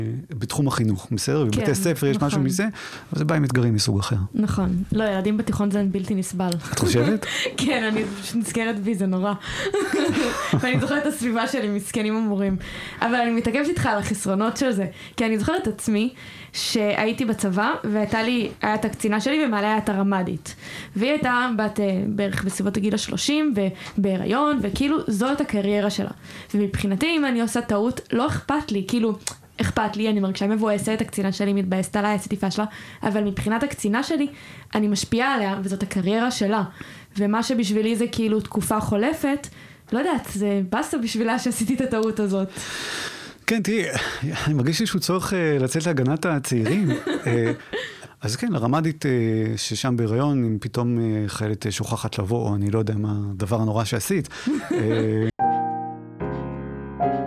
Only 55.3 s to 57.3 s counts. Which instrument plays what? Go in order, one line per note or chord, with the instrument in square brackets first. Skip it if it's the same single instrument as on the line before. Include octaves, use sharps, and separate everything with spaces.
[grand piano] A#2 F3 A#3 D#4 [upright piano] G5
[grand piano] C#2 C#3 F3 G#3 C4
[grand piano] C3 G3 C#4 G#4 [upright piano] F5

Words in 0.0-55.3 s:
בתחום החינוך, בסדר? כן, בבתי ספר יש משהו נכון. מזה, אבל זה בא עם אתגרים מסוג אחר. נכון. לא, ילדים בתיכון זה בלתי נסבל. את חושבת? כן, אני נזכרת בי, זה נורא. ואני זוכרת את הסביבה שלי, מסכנים המורים. אבל אני מתעכבת איתך על החסרונות של זה. כי אני זוכרת את עצמי שהייתי בצבא, והייתה לי, היה את הקצינה שלי ומעליה הייתה הרמ"דית. והיא הייתה בת אה, בערך בסביבות הגיל השלושים, ובהיריון, וכאילו זאת הקריירה שלה. ומבחינתי, אם אני עושה טעות, לא אכפת לי, כאילו... אכפת לי, אני מרגישה מבואסת, הקצינה שלי מתבאסת עליי, עשיתי פשלה, אבל מבחינת הקצינה שלי, אני משפיעה עליה, וזאת הקריירה שלה. ומה שבשבילי זה כאילו תקופה חולפת, לא יודעת, זה באסה בשבילה שעשיתי את הטעות הזאת. כן, תראי, אני מרגיש איזשהו צורך אה, לצאת להגנת הצעירים. אה, אז כן, לרמ"דית אה, ששם בהיריון, אם פתאום חיילת שוכחת לבוא, או אני לא יודע מה הדבר הנורא שעשית,